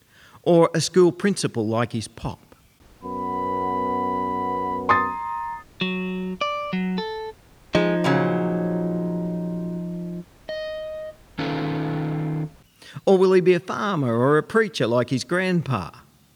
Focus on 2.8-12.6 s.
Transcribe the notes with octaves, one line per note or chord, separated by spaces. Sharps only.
F#2 B3 B5
A#5 C6 D#6 A6
F#3
D5
F#3
A4
F3 G#3 D#4
A#2 C#3 F#3
D#5
D#3 C#4 D#4 F4 A4 B4